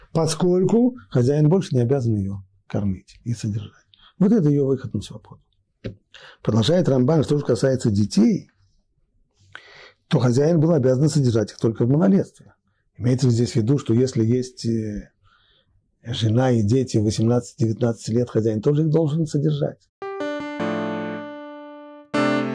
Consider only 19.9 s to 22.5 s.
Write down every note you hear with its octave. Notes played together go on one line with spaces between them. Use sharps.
G4
D4
D4
A2 F3 A3 D4
C3 A3 D4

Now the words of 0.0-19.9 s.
поскольку хозяин больше не обязан ее кормить и содержать. Вот это ее выход на свободу. Продолжает Рамбан, что же касается детей, то хозяин был обязан содержать их только в малолетстве. Имеется здесь в виду, что если есть э, жена и дети 18-19 лет, хозяин тоже их должен содержать?